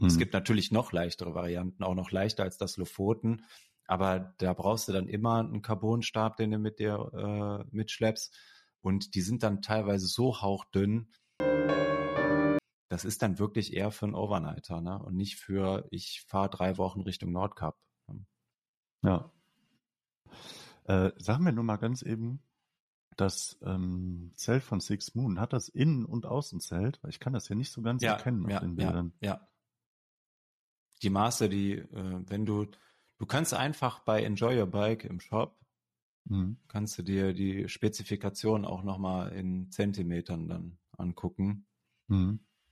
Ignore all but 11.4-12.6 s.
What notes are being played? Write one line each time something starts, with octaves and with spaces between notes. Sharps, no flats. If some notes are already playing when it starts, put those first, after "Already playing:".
Already playing: D#2 D3 G3 C5
C#5
D#2 D3 G3 D5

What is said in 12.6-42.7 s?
das ist dann wirklich eher für einen Overnighter, ne? Und nicht für, ich fahre drei Wochen Richtung Nordkap. Ja. Äh, sagen wir nur mal ganz eben, das ähm, Zelt von Six Moon, hat das Innen- und Außenzelt? Weil ich kann das ja nicht so ganz ja, erkennen ja, auf den Bildern. Ja, ja. Die Maße, die, äh, wenn du, du kannst einfach bei Enjoy Your Bike im Shop, mhm. kannst du dir die Spezifikation auch nochmal in Zentimetern dann angucken. Mhm.